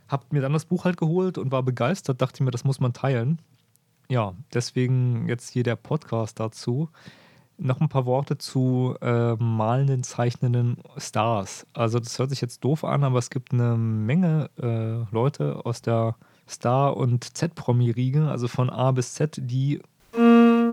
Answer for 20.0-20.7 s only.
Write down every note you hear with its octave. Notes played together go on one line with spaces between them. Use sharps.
A#3